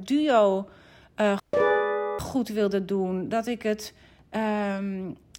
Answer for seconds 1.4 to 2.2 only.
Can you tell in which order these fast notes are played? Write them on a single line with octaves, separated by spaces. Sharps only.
D5 B4 G#4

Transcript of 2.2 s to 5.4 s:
goed wilde doen. Dat ik het. Um,